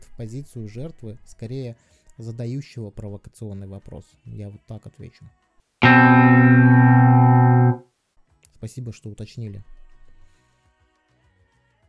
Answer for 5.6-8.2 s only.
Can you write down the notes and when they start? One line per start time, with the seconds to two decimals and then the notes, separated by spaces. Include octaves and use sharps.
5.83 B2 C4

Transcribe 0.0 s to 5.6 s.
в позицию жертвы, скорее задающего провокационный вопрос. Я вот так отвечу.